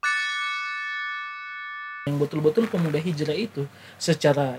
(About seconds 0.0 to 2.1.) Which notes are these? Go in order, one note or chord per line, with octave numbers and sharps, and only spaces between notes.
D6 F#6 A6 C#7